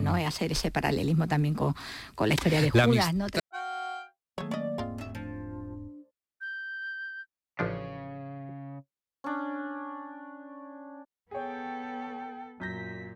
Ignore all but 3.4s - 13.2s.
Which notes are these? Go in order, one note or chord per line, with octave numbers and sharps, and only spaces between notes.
F#4 F5 G5
D#3 F#3 A3 A#3 G#4 C#5
C#4 D5 D#5
E1 G#2 G#3 C4 F4
D2 E5
F3 D4
G6
A1 C#3 F3 D4
C#4 D4
B3 G#4 A4 C#5 G5
F#2 A#2 G6 A#6 B6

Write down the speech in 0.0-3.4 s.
¿no? Es hacer ese paralelismo también con, con la historia de la, Judas, ¿no?